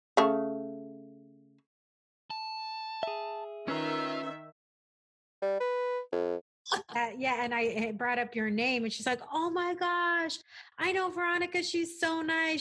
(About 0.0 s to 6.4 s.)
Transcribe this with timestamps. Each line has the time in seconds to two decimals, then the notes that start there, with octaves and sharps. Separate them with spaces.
0.17 C#3 A3
2.30 A5
3.03 G#4 E5
3.68 D#3 C#4 F4 B4 E5 A#5
5.42 G3
5.60 B4
6.12 F2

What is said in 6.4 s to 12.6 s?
uh, yeah, and I brought up your name, and she's like, "Oh my gosh, I know Veronica. She's so nice.